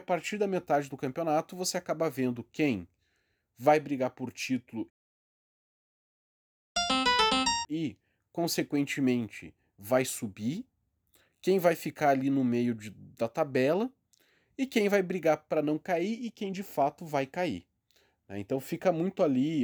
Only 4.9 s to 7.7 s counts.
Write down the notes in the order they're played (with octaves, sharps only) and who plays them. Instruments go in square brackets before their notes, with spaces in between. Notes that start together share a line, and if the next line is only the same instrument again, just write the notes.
[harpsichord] F5
C4
B4
A4
C4
A#5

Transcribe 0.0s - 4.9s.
a partir da metade do campeonato você acaba vendo quem vai brigar por título